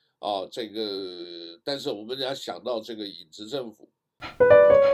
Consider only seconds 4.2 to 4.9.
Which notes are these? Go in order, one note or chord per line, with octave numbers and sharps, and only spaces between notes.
B4
D5
C#5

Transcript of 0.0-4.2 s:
啊，这个，但是我们要想到这个影子政府，